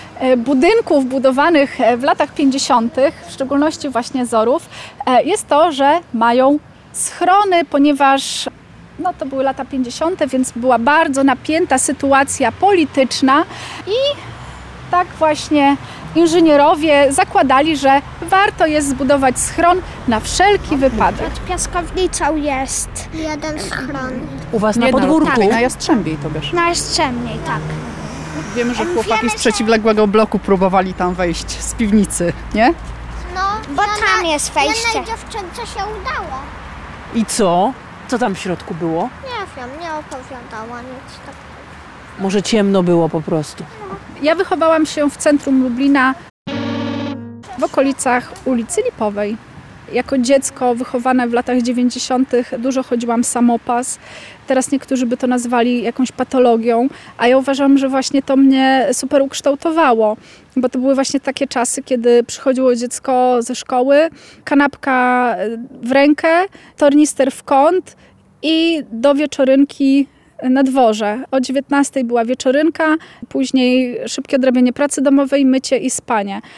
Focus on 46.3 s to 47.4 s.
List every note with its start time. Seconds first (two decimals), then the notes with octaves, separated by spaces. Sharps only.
46.48 G#2 A#3 C#4 D4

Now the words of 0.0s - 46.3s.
e, budynków budowanych e, w latach 50., w szczególności właśnie Zorów, e, jest to, że mają schrony, ponieważ no, to były lata 50., więc była bardzo napięta sytuacja polityczna i tak właśnie inżynierowie zakładali, że warto jest zbudować schron na wszelki wypadek. Pod piaskownicą jest jeden schron. U Was na podwórku? Tak, na Jastrzębiej to wiesz. Na Jastrzębniej, tak. Wiemy, że chłopaki Wiemy, z przeciwległego bloku próbowali tam wejść z piwnicy, nie? No, bo tam jest wejście. Jednej dziewczynce się udało. I co? Co tam w środku było? Nie wiem, nie opowiadała nic tak. Może ciemno było po prostu. Ja wychowałam się w centrum Lublina